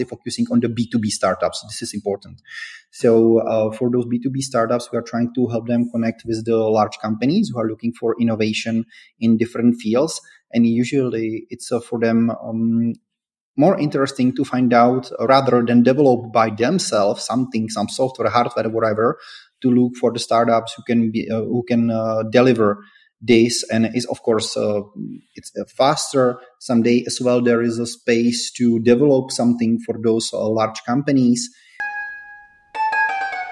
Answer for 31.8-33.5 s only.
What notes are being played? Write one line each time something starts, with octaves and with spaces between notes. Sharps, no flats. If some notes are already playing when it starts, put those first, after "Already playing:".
Already playing: G#5
A5
G#5
G5
G5
F#5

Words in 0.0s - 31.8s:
focusing on the B two B startups. This is important. So uh, for those B two B startups, we are trying to help them connect with the large companies who are looking for innovation in different fields, and usually it's uh, for them. Um, more interesting to find out rather than develop by themselves something, some software, hardware, whatever, to look for the startups who can be uh, who can uh, deliver days and is of course uh, it's uh, faster. Someday as well there is a space to develop something for those uh, large companies